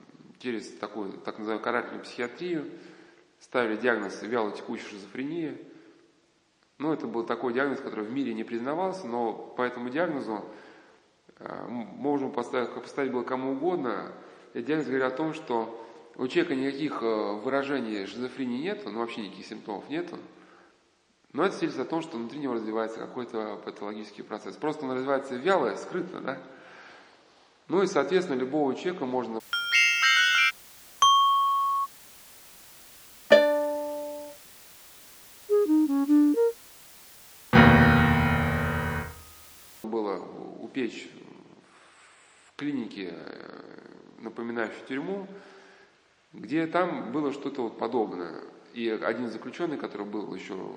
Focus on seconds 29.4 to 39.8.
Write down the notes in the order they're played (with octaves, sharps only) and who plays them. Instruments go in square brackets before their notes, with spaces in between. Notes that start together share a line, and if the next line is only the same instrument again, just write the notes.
[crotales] F6
F6 A#6 C7 C#7 E7 F7
E6 G6 A#6 C7 F7 F#7
F#6
F6 D7
[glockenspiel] C#6
[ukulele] D4 D5
[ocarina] G#4
D#4
C#4
D4
A#4
[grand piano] F1 D#2 B2